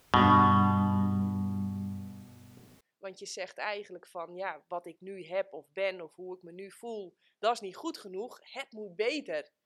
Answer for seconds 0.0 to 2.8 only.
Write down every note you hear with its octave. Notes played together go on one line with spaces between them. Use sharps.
G2 B2